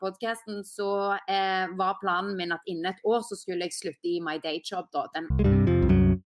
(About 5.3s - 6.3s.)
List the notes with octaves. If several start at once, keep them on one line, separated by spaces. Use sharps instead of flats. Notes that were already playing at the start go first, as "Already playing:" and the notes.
Already playing: C2
G#3
G2 G3
C3
F2 F3
C2
F#2 F#3